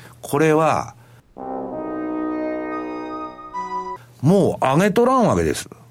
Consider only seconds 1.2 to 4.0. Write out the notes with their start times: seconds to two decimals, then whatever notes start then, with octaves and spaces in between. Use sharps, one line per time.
1.36 C2 B2 C4
1.69 B1 D#4
2.30 D#5
2.71 D#6
3.53 F#3 B5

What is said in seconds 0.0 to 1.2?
これは、